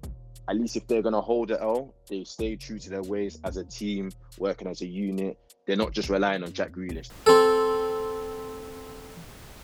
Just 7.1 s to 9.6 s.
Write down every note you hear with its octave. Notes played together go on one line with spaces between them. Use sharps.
C4 A4